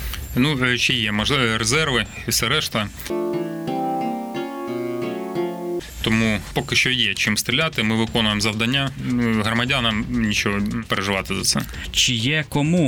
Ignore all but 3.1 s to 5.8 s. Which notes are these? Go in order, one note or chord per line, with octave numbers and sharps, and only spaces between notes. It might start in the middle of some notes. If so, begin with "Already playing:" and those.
Already playing: F3 A3 D4 F4
E3
G3 C4
A#3
C#4 F4
B2
F#3 A3 C#4
F3